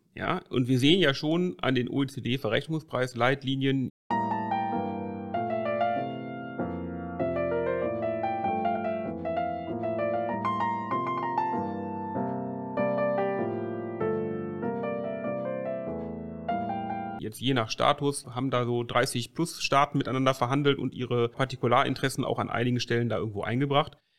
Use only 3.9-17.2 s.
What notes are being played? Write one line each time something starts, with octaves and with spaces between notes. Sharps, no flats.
A2 G3 A#3 A#5
A5
G5
G2 E3 A#3
A#2 A3 F5
E5
D5
F5
C3 E3 A3
F2 E3 A#3
F2 C3 F3 E5
D5
A#4
C5
A2 F3 A#3 D5
E5
G5
G2 F3 A3 G5
F5
F5
E5
F2 E3 A#3
E5
F5
A2 F3 A#3
E5
D5
F5
A2 G3 A#3 A#5
C6
A#5
C3 F3 A#3 C6
C6
C6
A#5
A5
G2 E3 A#3
C3 G3 A#3
C3 G3 A#3 D5
D5
G4
A2 F3 A#3
G2 D3 F3 A3 A4
C3 G3 A#3 A#4
D5
E5
C3 E3 G3 A#3 D5
C5
E5
E2 E3 A3
A2 G3 A#3 F5
G5
G5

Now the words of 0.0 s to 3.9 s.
Ja, und wir sehen ja schon an den OECD-Verrechnungspreisleitlinien,